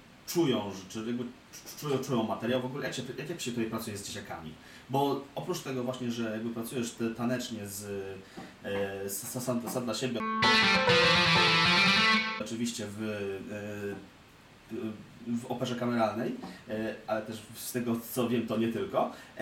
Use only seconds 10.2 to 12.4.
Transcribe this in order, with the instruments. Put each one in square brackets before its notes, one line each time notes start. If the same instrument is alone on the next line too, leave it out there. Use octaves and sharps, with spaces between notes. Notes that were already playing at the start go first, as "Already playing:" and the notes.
Already playing: [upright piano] A3
[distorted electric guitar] B3 [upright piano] A4
[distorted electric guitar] A3
G3
[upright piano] C5
[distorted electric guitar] F3 [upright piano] B4
[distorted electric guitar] E3 [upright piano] C5
[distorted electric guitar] F3
E3
[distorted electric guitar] F3 [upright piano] A4
[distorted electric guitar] E3
F3
G3
G3
A3